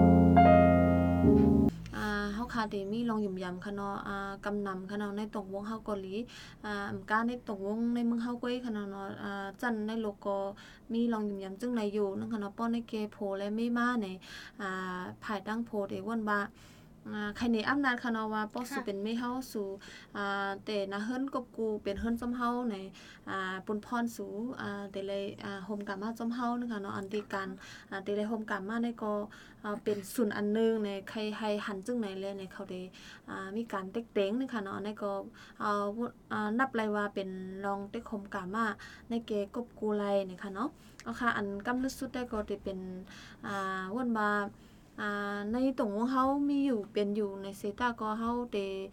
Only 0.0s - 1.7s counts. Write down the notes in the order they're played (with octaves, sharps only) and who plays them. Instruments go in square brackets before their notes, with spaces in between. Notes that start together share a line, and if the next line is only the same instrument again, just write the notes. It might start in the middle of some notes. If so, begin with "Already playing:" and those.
Already playing: [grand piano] F2 F3 G#3 F5
F5
D#5
D#2 C#3 G#3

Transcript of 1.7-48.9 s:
อ่าเฮาคาเดมีลองยุ่มยำคะเนาะอ่ากำนำคะเนาะในตกวงเฮาเกาหลีอ่าอำการในตกวงในเมืองเฮาก้อยคะเนาะเนาะอ่าจันในโลกก็มีลองยุ่มยำจึงในอยู่นั่นค่ะเนาะป้อนในเกโพและไม่มาในอ่าภายดั้งโพเดวนว่าใครในอำนาจค่ะเนาว่าป้อสู่เป็นไม่เฮาสู่อ่าแต่นะเฮิรนกบกูเป็นเฮิรนซ้ำเฮาในอ่าปุนพรสู่อ่าแต่เลยอ่าโฮมกามาซ้ำเฮานะคะเนาะอันที่การอ่าแต่เลยโฮมกามาในก็เป็นศูนย์อันหนึงในใครให้หันจึงไหนเลยในเขาได้อ่ามีการเต็กเต็งนะคะเนาะในก็เอาอ่านับเลยว่าเป็นรองเต็กคมกามาในเกกบกูไลนะคะเนาะเอาค่ะอันกำลึกสุดได้ก็จะเป็นอ่าวนมาอ่าในตรงของเฮามีอยู่เป็นอยู่ในเซตาก็เฮาเต